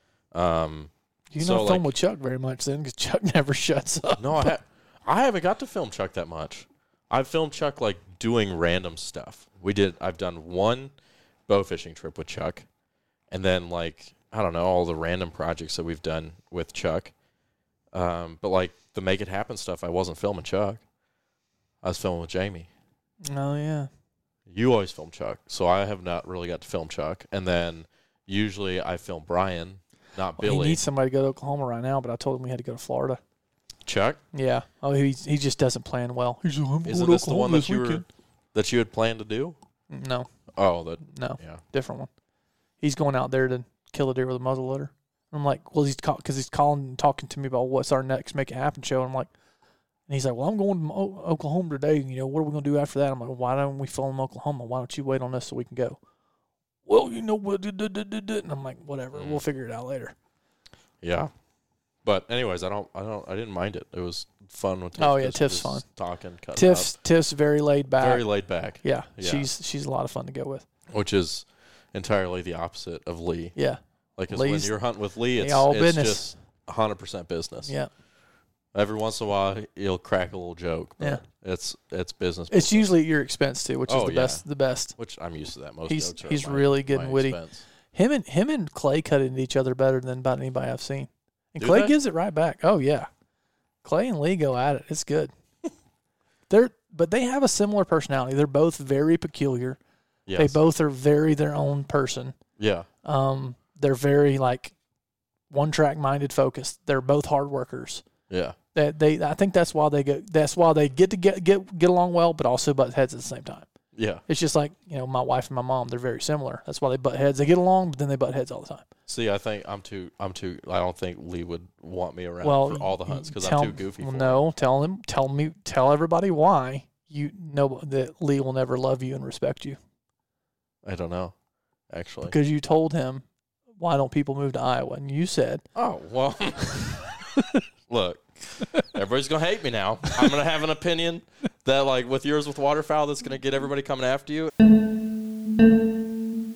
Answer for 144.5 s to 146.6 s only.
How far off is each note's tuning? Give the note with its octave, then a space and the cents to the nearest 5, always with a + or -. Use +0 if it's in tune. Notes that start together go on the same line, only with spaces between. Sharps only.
A3 -15
A3 +25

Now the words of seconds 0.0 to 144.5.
Um, You so, don't film like- with Chuck very much then, because Chuck never shuts up. no, I ha- I haven't got to film Chuck that much. I've filmed Chuck like doing random stuff. We did. I've done one bow fishing trip with Chuck, and then like I don't know all the random projects that we've done with Chuck. Um, but like the make it happen stuff, I wasn't filming Chuck. I was filming with Jamie. Oh yeah. You always film Chuck, so I have not really got to film Chuck. And then usually I film Brian, not Well, Billy. he needs somebody to go to Oklahoma right now, but I told him we had to go to Florida. Chuck, Yeah. Oh, he he just doesn't plan well. He's like, I'm isn't going this to the one that this you were weekend. that you had planned to do? No, Oh, that no, yeah. different one. He's going out there to kill a deer with a muzzle loader. I'm like, well, he's because he's calling and talking to me about what's our next Make It Happen show. And I'm like, and he's like, well, I'm going to O- Oklahoma today. You know, what are we going to do after that? I'm like, why don't we film Oklahoma? Why don't you wait on us so we can go? Well, you know what? duh, duh, duh, duh, duh. And I'm like, whatever, Mm. we'll figure it out later. Yeah. But anyways, I don't I don't I didn't mind it. It was fun with Tiff. Oh, yeah, Tiff's fun. Talking, cutting Tiff's Tiff's very laid back. very laid back, yeah, Yeah. she's she's a lot of fun to go with. which is entirely the opposite of Lee. Yeah, Like when you're hunting with Lee, it's, all it's business. just hundred percent business. Yeah. Every once in a while, he'll crack a little joke. But Yeah. It's it's business. It's business, usually at your expense too, which is Oh, the yeah. best. The best. which I'm used to that. Most He's- jokes are he's my- really good and witty. expense. Him and him and Clay cut into each other better than about anybody I've seen. And Do Clay they? gives it right back. Oh yeah, Clay and Lee go at it. It's good. They're but they have a similar personality. They're both very peculiar. Yes. They both are very their own person. Yeah. Um, they're very like one track minded focused. They're both hard workers. Yeah. That they, I think that's why they get that's why they get to get get get along well, but also butt heads at the same time. Yeah. It's just like you know my wife and my mom. They're very similar. That's why they butt heads. They get along, but then they butt heads all the time. See, I think I'm too. I'm too. I don't think Lee would want me around well, for all the hunts because I'm too goofy. Well, no, tell him, tell me, tell everybody why you know that Lee will never love you and respect you. I don't know. Actually. because you told him why don't people move to Iowa, and you said Oh well. Look, everybody's gonna hate me now. I'm gonna have an opinion that, like, with yours with waterfowl, that's gonna get everybody coming after you.